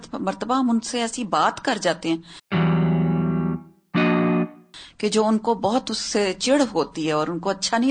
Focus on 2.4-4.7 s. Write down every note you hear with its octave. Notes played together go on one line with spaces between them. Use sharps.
E2 C3 E3 F#3 G3
F3 A#3 D4 F#4 D#5